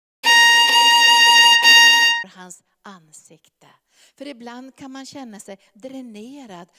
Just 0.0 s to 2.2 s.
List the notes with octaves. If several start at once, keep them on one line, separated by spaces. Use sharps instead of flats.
A#5
A#5
A#5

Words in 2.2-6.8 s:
hans ansikte. För ibland kan man känna sig dränerad